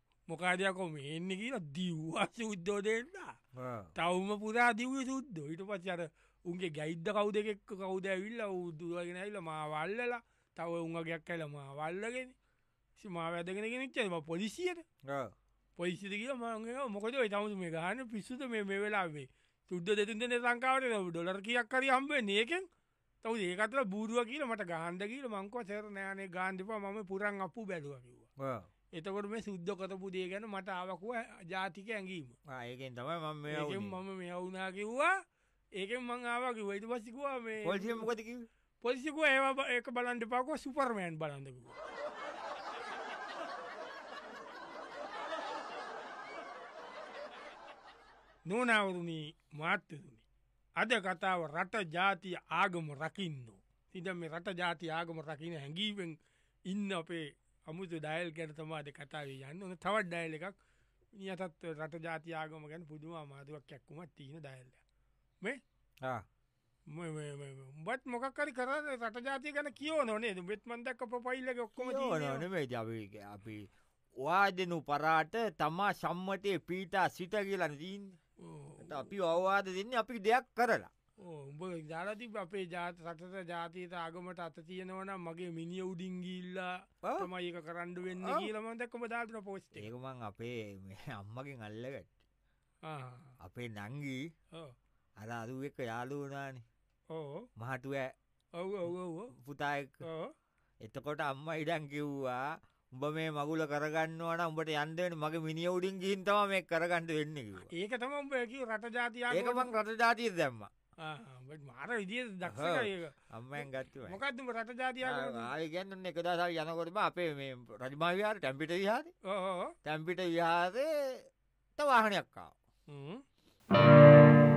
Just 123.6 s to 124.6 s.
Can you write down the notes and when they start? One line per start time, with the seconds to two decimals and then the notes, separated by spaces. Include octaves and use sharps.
123.71 G2 A#2 D3 D5